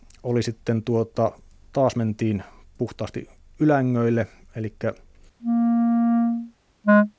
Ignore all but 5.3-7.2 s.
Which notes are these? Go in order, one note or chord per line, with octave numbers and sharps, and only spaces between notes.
A#3
G#3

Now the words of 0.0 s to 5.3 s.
oli sitten tuota, taas mentiin puhtaasti ylängöille, eli